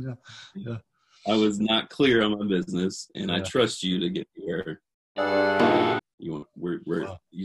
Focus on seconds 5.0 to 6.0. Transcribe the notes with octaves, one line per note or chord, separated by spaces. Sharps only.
G2 G#4 A4 D5 F#5
A#2 D#3 F3 A#3 F#4 G4